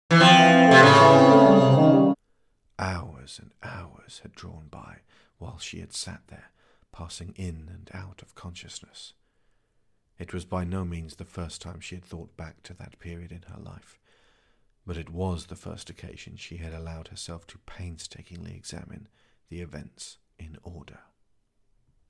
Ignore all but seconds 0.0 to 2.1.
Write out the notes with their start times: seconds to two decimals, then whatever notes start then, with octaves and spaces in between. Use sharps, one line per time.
0.11 E3
0.21 F3 C4
0.36 E3
0.52 C4
0.68 C3 A3
0.83 A2 C#3
0.99 E3
1.14 C4
1.29 A3
1.46 G3
1.61 C3
1.76 D#3
1.92 G3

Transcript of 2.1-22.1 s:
Hours and hours had drawn by while she had sat there, passing in and out of consciousness. It was by no means the first time she had thought back to that period in her life, but it was the first occasion she had allowed herself to painstakingly examine the events in order.